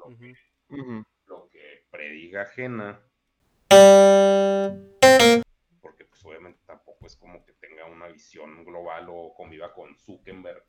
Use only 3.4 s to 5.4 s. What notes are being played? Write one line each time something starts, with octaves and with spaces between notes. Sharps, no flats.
G3
C4
A#3